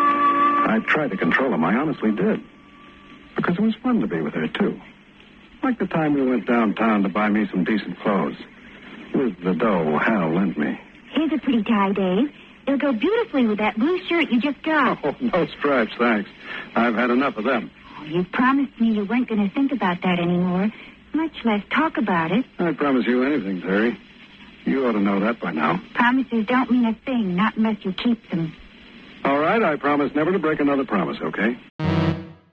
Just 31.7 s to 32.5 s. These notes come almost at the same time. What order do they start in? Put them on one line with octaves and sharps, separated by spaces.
D#3 F#2 E3